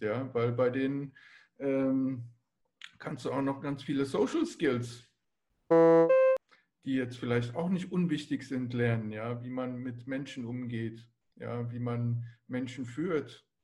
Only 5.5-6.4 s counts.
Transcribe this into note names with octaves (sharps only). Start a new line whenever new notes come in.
E3
C5